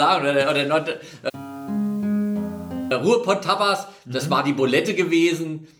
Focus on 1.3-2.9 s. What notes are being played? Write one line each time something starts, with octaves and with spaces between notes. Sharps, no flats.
C#3
G#3
G#3
F2
C4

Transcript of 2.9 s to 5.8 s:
Ruhrpott-Tapas, das mhm. war die Bulette gewesen,